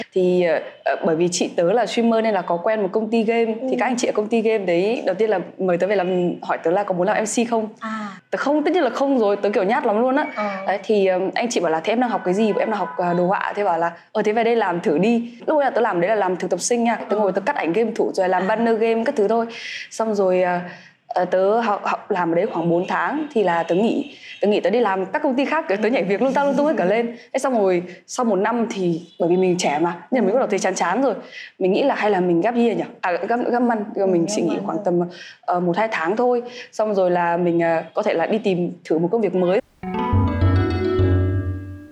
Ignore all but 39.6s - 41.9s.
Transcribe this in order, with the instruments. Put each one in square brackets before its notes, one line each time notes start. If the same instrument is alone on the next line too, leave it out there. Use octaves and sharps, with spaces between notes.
[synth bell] F#3
A3
B3
[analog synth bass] F#2
[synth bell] D4
[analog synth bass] F#2 [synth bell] E4
[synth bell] F#4
F#4
E4
[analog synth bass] F#2 [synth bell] D4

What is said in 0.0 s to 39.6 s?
Thì uh, bởi vì chị tớ là streamer nên là có quen một công ty game. Ừ. thì các anh chị ở công ty game đấy đầu tiên là mời tớ về làm hỏi tớ là có muốn làm mc không? À. tớ không tất nhiên là không rồi tớ kiểu nhát lắm luôn á. À. đấy thì um, anh chị bảo là thế em đang học cái gì? Em đang học uh, đồ họa. Thế bảo là ờ thế về đây làm thử đi. Lúc ấy là tớ làm đấy là làm thực tập sinh nha. Tớ ngồi tớ cắt ảnh game thủ rồi làm banner game các thứ thôi. Xong rồi uh, Ờ, tớ học, học làm ở đấy khoảng 4 tháng thì là tớ nghỉ tớ nghỉ tớ đi làm các công ty khác tớ nhảy việc luôn tao luôn tung hết cả lên. Thế xong rồi sau một năm thì bởi vì mình trẻ mà nhưng mình bắt đầu thấy chán chán rồi. Mình nghĩ là hay là mình gap year nhỉ? À gap gap month mình chỉ nghỉ khoảng tầm uh, một hai tháng thôi. Xong rồi là mình uh, có thể là đi tìm thử một công việc mới